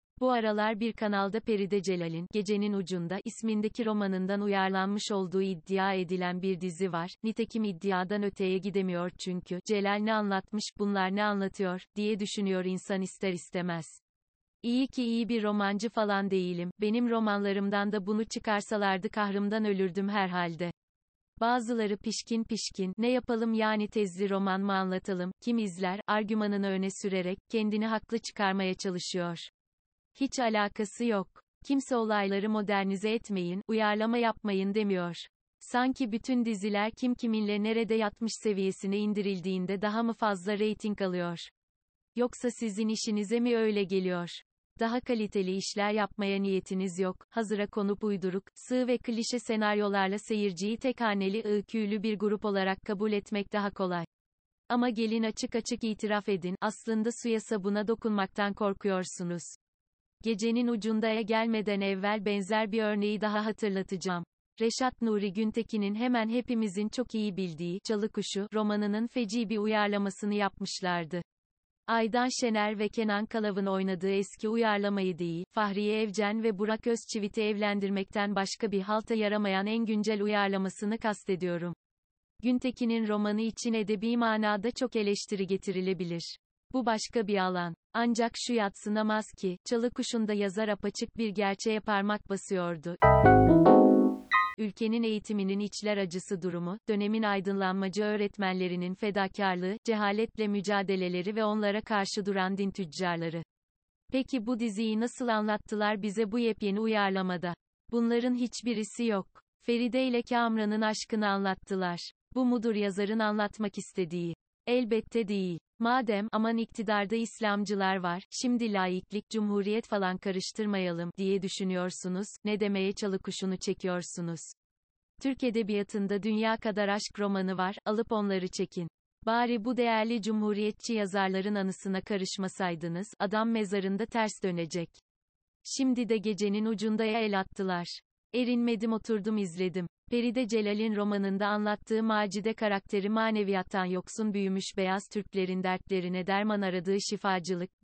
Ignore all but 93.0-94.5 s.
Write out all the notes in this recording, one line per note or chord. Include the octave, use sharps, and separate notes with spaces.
C2 A4 D#5 E5 G5 B5
G#1 G#2 G#3 C4 F#4 F#5
E3 D#4 E4
G#3 B3 C4 D#4 F#4 A4
C6 D#6 A#6 B6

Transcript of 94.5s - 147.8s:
Ülkenin eğitiminin içler acısı durumu, dönemin aydınlanmacı öğretmenlerinin fedakarlığı, cehaletle mücadeleleri ve onlara karşı duran din tüccarları. Peki bu diziyi nasıl anlattılar bize bu yepyeni uyarlamada? Bunların hiçbirisi yok. Feride ile Kamran'ın aşkını anlattılar. Bu mudur yazarın anlatmak istediği? Elbette değil. Madem aman iktidarda İslamcılar var, şimdi laiklik, cumhuriyet falan karıştırmayalım diye düşünüyorsunuz, ne demeye çalı kuşunu çekiyorsunuz. Türk edebiyatında dünya kadar aşk romanı var, alıp onları çekin. Bari bu değerli cumhuriyetçi yazarların anısına karışmasaydınız, adam mezarında ters dönecek. Şimdi de gecenin ucundaya el attılar. Erinmedim oturdum izledim. Peride Celal'in romanında anlattığı Macide karakteri maneviyattan yoksun büyümüş beyaz Türklerin dertlerine derman aradığı şifacılık,